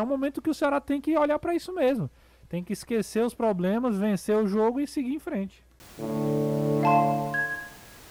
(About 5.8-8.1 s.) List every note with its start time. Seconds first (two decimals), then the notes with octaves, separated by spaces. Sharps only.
6.00 A2 D3
6.83 F5 A5 C6
7.34 G#6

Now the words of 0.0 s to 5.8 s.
É um momento que o Ceará tem que olhar pra isso mesmo. Tem que esquecer os problemas, vencer o jogo e seguir em frente.